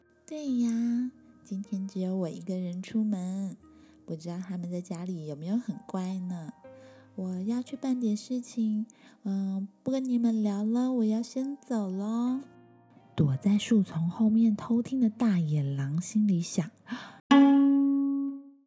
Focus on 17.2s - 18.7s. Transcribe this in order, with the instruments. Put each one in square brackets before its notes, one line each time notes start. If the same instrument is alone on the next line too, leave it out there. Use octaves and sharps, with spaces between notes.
[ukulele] C#4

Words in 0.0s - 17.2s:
对呀。今天只有我一个人出门，不知道他们在家里有没有很乖呢？我要去办点事情，嗯，不跟你们聊了，我要先走喽。躲在树丛后面偷听的大野狼心里想：